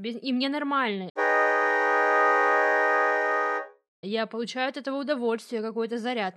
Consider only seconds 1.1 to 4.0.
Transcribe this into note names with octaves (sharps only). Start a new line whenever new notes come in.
D#4 G#4 B4 C#5 D#5 G5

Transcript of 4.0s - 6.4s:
Я получаю от этого удовольствие, какой-то заряд.